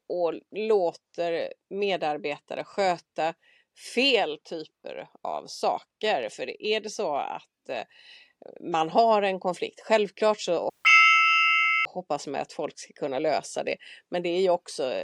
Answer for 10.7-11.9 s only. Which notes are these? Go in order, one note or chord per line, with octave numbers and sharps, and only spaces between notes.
E6 C7 C#7 E7 F7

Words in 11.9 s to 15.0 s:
hoppas man att folk ska kunna lösa det. Men det är ju också